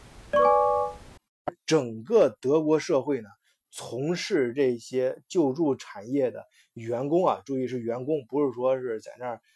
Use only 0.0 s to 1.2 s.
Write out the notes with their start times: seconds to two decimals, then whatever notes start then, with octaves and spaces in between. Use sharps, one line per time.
0.33 D5
0.36 C#6
0.39 B4
0.42 D6
0.45 G#5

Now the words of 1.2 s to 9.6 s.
整个德国社会呢，从事这些救助产业的员工啊，注意是员工，不是说是在那儿，